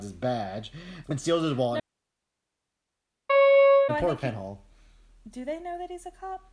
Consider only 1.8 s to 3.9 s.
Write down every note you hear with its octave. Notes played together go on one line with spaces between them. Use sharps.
C#5